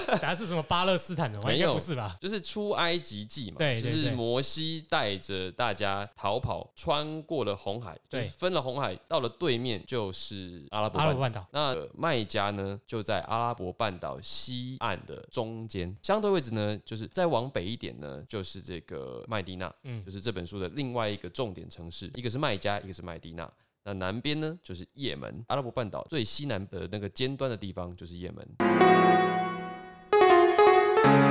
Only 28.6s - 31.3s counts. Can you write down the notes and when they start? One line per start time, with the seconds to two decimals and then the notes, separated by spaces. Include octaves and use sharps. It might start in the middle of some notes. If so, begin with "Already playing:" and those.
Already playing: A2 F3 G#3 B3
28.81 F#4
30.13 G#4
30.21 F#4
30.30 F4
30.58 G#4
30.67 F#4
30.97 A4
31.04 C#3 G#3 C#4 G#4